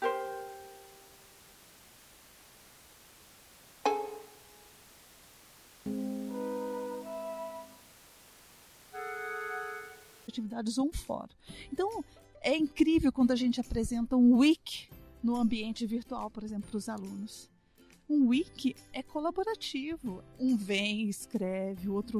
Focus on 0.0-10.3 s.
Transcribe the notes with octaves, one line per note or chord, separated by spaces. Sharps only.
G4 A#4 C5
G#4 A4 G#5
G#3 C4
D#4 B4
E5 B5
G#4 A4 F#5